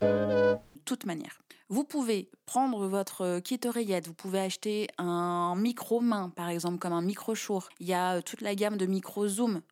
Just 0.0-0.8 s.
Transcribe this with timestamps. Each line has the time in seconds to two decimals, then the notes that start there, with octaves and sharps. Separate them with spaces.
0.01 G#2 G#3 D4 G#4 B4
0.17 C5
0.28 C5
0.33 B4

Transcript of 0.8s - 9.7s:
toute manière. Vous pouvez prendre votre kit oreillette, vous pouvez acheter un micro main par exemple comme un micro Shure. Il y a euh, toute la gamme de micro zoom.